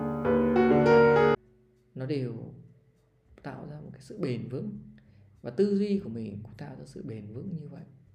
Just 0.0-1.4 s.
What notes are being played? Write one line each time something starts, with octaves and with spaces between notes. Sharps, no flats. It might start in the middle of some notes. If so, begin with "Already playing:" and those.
Already playing: D#2 D3 G#4
D#2 B4
F#4
D3
A#4
G#4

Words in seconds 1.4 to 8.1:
Nó đều tạo ra một cái sự bền vững. Và tư duy của mình cũng tạo ra sự bền vững như vậy.